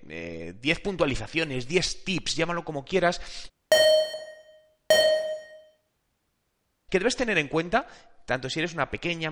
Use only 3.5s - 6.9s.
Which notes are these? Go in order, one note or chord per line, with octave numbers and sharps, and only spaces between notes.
D#5
D#5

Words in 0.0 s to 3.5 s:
10 eh, puntualizaciones, 10 tips, llámalo como quieras,